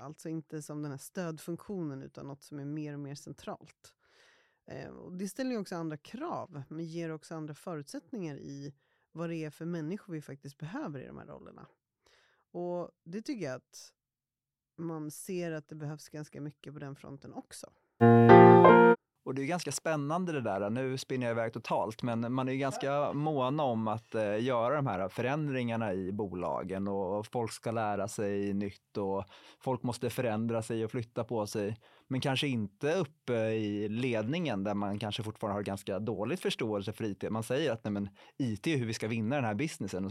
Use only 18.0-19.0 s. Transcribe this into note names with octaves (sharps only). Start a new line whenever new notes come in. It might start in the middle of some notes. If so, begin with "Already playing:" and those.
Already playing: A#2
F3 G4
C5
A#3 A#4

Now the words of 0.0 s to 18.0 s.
Alltså inte som den här stödfunktionen utan något som är mer och mer centralt. Eh, och det ställer ju också andra krav, men ger också andra förutsättningar i vad det är för människor vi faktiskt behöver i de här rollerna. Och det tycker jag att man ser att det behövs ganska mycket på den fronten också.